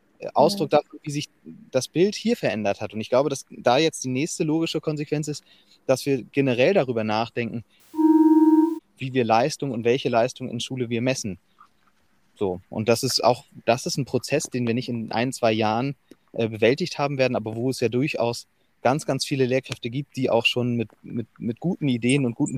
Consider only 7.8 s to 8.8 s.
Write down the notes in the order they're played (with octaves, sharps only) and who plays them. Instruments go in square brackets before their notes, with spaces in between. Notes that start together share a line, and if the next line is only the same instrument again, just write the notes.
[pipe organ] D#4 E4